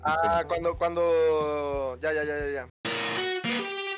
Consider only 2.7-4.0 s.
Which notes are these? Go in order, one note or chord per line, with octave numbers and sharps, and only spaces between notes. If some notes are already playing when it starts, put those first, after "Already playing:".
A2 A#4
F#4
A#3 B4
G4